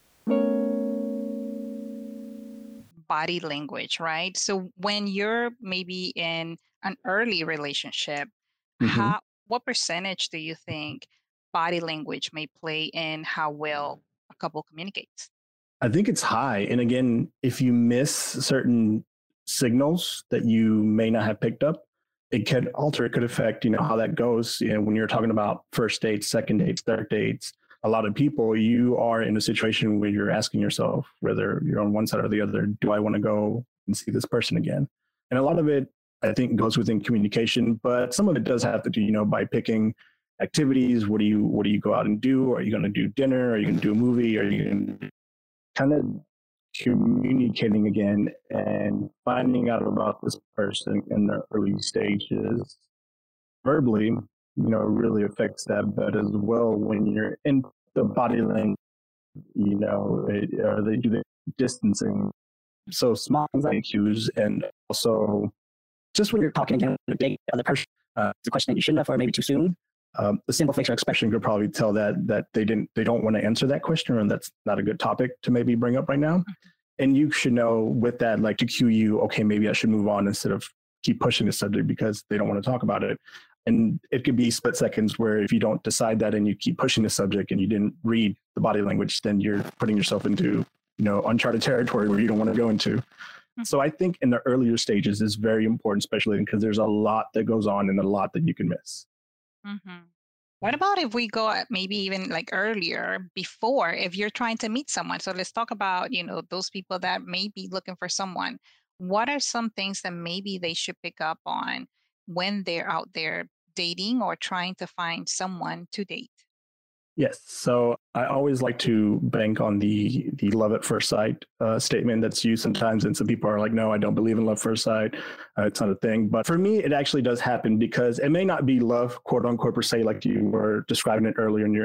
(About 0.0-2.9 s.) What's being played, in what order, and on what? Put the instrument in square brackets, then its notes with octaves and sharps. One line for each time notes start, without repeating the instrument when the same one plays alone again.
[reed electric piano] A3 B3 C#4 A#4 C#5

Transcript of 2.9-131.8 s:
body language, right? So when you're maybe in an early relationship, mm-hmm. how what percentage do you think body language may play in how well a couple communicates? I think it's high. And again, if you miss certain signals that you may not have picked up, it could alter, it could affect, you know, how that goes. You know, when you're talking about first dates, second dates, third dates, a lot of people, you are in a situation where you're asking yourself whether you're on one side or the other, do I want to go and see this person again? And a lot of it I think goes within communication, but some of it does have to do, you know, by picking activities. What do you what do you go out and do? Are you going to do dinner? Are you going to do a movie? Are you going to kind of communicating again and finding out about this person in the early stages verbally, you know, really affects that. But as well, when you're in the body language, you know, it, are they do the distancing? So small cues and also just when you're talking a big other person, uh, a question that you shouldn't have or maybe too soon. Um, the simple facial expression could probably tell that that they didn't they don't want to answer that question and that's not a good topic to maybe bring up right now. And you should know with that, like to cue you, okay, maybe I should move on instead of keep pushing the subject because they don't want to talk about it. And it could be split seconds where if you don't decide that and you keep pushing the subject and you didn't read the body language, then you're putting yourself into, you know, uncharted territory where you don't want to go into. Mm-hmm. So I think in the earlier stages is very important, especially because there's a lot that goes on and a lot that you can miss. Mm-hmm. What about if we go maybe even like earlier before, if you're trying to meet someone? So let's talk about, you know, those people that may be looking for someone. What are some things that maybe they should pick up on when they're out there dating or trying to find someone to date? Yes. So I always like to bank on the the love at first sight uh, statement that's used sometimes, and some people are like, "No, I don't believe in love first sight. Uh, it's not a thing." But for me, it actually does happen because it may not be love, quote unquote, per se, like you were describing it earlier in your